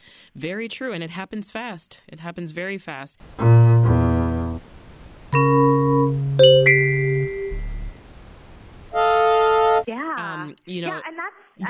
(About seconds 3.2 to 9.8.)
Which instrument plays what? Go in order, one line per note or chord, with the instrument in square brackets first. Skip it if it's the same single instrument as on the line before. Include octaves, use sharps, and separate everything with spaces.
[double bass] A#2
E2
[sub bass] C#3 [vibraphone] C#4 A#4 B5
[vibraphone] G4 [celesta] C5 F#7
[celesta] B6 C7 D7
[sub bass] D1
[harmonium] A4 D#5 F5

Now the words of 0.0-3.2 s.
Very true, and it happens fast. It happens very fast.